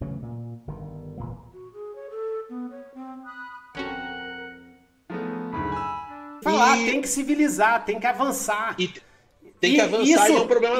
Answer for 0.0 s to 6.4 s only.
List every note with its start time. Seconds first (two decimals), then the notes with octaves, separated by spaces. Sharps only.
0.01 C#3 E3 F#3 A3
0.22 A#2
0.67 G1 G2 D#3
1.18 E1 A#2 E3 A#3
1.53 F#4
1.73 G#4
1.95 C#5
2.10 A4
2.50 B3
2.71 C#5
2.95 C4
3.25 B5 D#6 F#6
3.75 G1 F2 C#4 F#4 A#4 F#5 A#5
5.10 C#2 F3 A3 B3 C#4 D#4
5.52 F#1 D2 G#2 B5
5.72 G#5 E6
6.08 D4